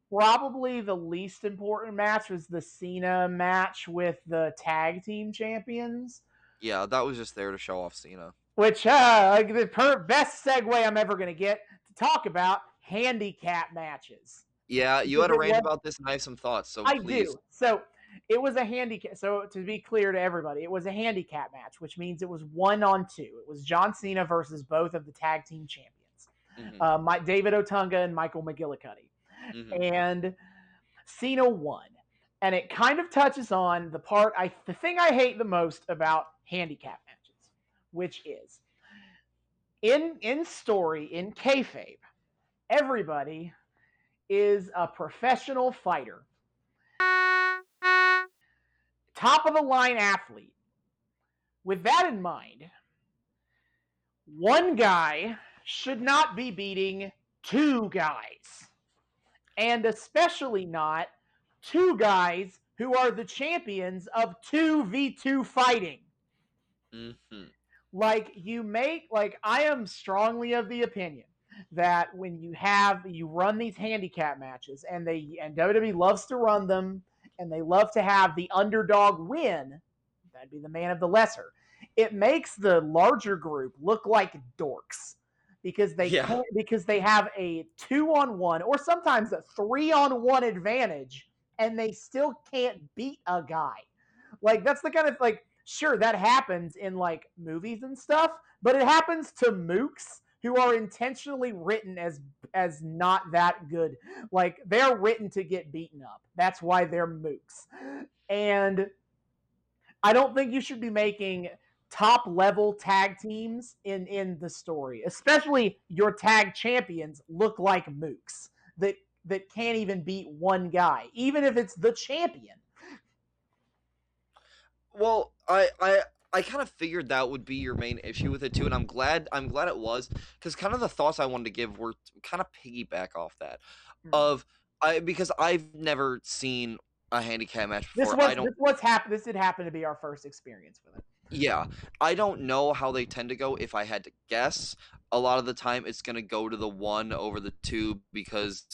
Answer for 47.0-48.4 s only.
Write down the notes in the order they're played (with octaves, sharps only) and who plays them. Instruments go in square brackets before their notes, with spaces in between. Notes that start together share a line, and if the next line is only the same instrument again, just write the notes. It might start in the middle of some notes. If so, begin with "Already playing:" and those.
Already playing: [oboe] F#4
F#4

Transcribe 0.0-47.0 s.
probably the least important match was the cena match with the tag team champions. Yeah that was just there to show off cena. Which uh like the per- best segue i'm ever going to get to talk about handicap matches. Yeah you had a rant about this and i have some thoughts so I please. Do. So it was a handicap. So to be clear to everybody, it was a handicap match, which means it was one on two. It was John Cena versus both of the tag team champions, Mhm, uh, my, David Otunga and Michael McGillicutty, mhm. and Cena won. And it kind of touches on the part I, the thing I hate the most about handicap matches, which is in in story in kayfabe, everybody is a professional fighter